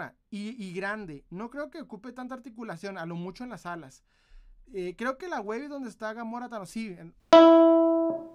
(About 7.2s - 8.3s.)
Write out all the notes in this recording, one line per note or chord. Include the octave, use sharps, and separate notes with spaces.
E4